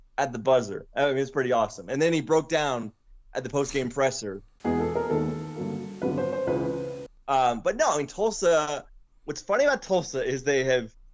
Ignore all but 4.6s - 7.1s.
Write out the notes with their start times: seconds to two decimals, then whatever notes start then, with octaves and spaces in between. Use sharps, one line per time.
4.64 E2 B2 G#3 B3 G#4
4.80 A4
4.95 A#4
5.10 D#2 D#3 G#3 B3 A4
5.56 G2 D3 F#3 A#3
6.02 G#1 F#2 D3 G3 B3 B4
6.18 C5
6.33 C5
6.47 C#2 C#3 E3 B4